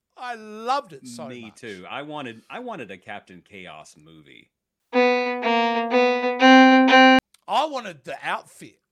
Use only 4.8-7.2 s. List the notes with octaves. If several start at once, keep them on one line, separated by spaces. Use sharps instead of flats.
B3
A#3
B3
C4
C4